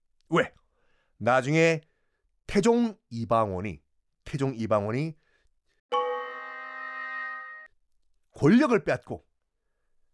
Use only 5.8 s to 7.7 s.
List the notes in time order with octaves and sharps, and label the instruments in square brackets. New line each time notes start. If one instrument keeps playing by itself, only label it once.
[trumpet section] C4 D#5 [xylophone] B4 G#5 C#6